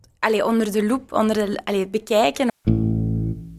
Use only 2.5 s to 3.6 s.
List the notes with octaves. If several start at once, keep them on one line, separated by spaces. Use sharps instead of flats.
A1 A2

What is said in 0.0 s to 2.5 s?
onder de loep onder de, allee, bekijken.